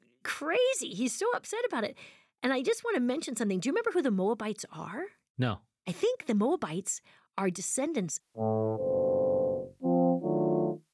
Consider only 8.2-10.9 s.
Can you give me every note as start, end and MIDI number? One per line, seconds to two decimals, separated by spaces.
8.38 8.73 45
8.78 9.66 30
8.78 9.66 43
8.78 9.66 47
8.78 9.66 69
8.78 9.66 72
9.83 10.15 53
9.83 10.15 60
10.22 10.70 51
10.22 10.70 54
10.22 10.70 57
10.22 10.70 62
10.22 10.70 65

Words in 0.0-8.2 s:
crazy. He's so upset about it. And I just want to mention something. Do you remember who the Moabites are? No. I think the Moabites are descendants